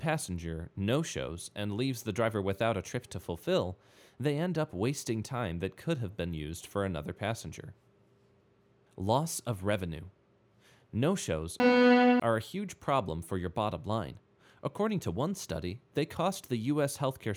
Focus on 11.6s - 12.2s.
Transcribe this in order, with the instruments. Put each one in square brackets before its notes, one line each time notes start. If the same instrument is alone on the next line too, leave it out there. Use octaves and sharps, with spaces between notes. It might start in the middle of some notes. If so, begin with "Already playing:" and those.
Already playing: [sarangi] B3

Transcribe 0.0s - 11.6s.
passenger no shows and leaves the driver without a trip to fulfill, they end up wasting time that could have been used for another passenger. Loss of revenue. No shows